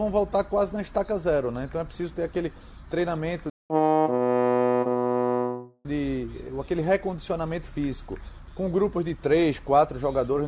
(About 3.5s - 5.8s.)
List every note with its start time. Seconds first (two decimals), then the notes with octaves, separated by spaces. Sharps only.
3.71 D#3
4.09 B2
4.86 B2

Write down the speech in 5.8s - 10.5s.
de. aquele recondicionamento físico. Com grupos de três, quatro jogadores